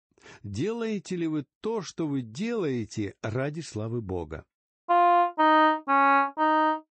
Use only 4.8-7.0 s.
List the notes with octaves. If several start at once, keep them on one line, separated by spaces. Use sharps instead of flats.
F4
D#4
C#4
D#4